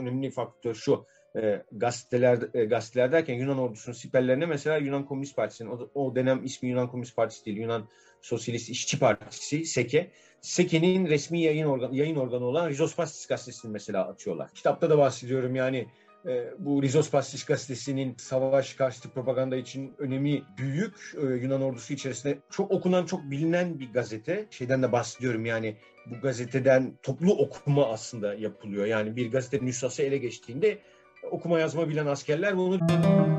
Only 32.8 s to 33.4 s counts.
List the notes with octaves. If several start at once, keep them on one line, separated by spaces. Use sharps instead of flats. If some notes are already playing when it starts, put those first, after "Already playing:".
Already playing: E3
F3
G3
D#3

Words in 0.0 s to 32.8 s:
önemli faktör şu e, gazeteler e, gazeteler derken Yunan ordusunun siperlerine mesela Yunan Komünist Partisi'nin o, o dönem ismi Yunan Komünist Partisi değil Yunan Sosyalist İşçi Partisi SEKE SEKE'nin resmi yayın organı, yayın organı olan Rizospasis gazetesini mesela açıyorlar. Kitapta da bahsediyorum yani e, bu Rizospasis gazetesinin savaş karşıtı propaganda için önemi büyük. E, Yunan ordusu içerisinde çok okunan, çok bilinen bir gazete. Şeyden de bahsediyorum yani bu gazeteden toplu okuma aslında yapılıyor. Yani bir gazetenin nüshası ele geçtiğinde okuma yazma bilen askerler bunu